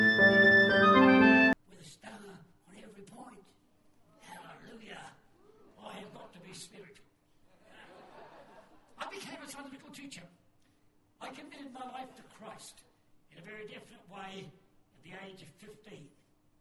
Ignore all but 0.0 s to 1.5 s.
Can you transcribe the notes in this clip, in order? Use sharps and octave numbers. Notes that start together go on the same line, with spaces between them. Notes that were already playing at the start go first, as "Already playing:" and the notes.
Already playing: A2 A6
G3
G3
G3 G6
D#6
C4 C6
A5
G5
A3 A5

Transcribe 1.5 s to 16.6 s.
with a star on every point. Hallelujah. I have got to be spiritual. I became a school teacher. I committed my life to Christ in a very different way at the age of 15.